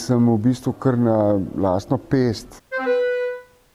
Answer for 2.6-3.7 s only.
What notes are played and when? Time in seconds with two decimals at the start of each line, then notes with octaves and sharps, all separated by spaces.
2.71 C5
2.79 C4
2.86 B4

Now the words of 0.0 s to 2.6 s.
sem v bistvu kar na lastno pest,